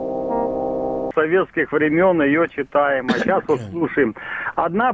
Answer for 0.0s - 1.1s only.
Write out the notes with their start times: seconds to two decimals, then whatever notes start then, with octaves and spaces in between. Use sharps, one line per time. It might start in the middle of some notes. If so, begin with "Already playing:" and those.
Already playing: C2 C3 D#3
0.27 A#3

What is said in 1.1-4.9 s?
советских времен, ее читаем. А сейчас вот слушаем. Одна